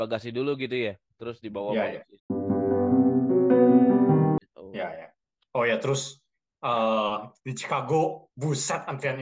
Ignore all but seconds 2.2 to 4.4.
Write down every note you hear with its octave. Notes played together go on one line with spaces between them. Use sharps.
G2
G2
B3
C3
C3
F#3
B3
C3
G3
D#3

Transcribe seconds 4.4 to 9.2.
Oh. ya, ya. Oh ya, terus eh di Chicago, buset antrian